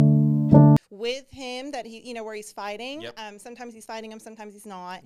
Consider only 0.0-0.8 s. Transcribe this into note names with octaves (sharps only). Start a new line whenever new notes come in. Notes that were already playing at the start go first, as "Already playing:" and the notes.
Already playing: D3 A3 D4
D3 A3 D4